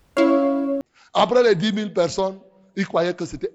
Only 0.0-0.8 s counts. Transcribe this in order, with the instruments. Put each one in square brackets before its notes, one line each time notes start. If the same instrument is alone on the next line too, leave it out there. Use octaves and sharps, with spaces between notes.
[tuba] C#4 [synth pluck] E4 F5 [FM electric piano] C#5